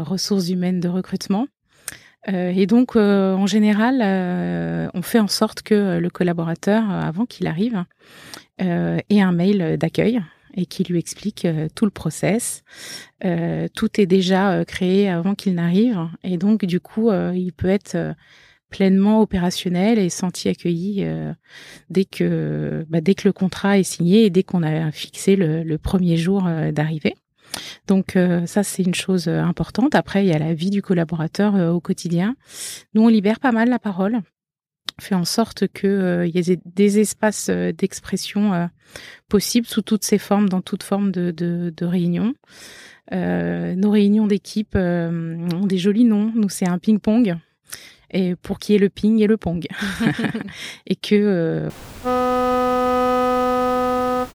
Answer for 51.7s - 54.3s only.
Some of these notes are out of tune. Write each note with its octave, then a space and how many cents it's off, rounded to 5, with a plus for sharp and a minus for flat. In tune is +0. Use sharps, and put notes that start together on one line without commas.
B3 +25